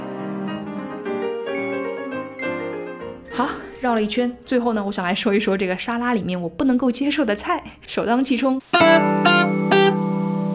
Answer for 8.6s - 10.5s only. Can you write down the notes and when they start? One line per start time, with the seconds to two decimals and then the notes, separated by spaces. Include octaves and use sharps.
8.74 F4
8.80 E3 G3 D4 E4 A4
9.26 F4
9.72 G4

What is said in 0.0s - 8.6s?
绕了一圈，最后呢，我想来说一说这个沙拉里面我不能够接受的菜，首当其冲。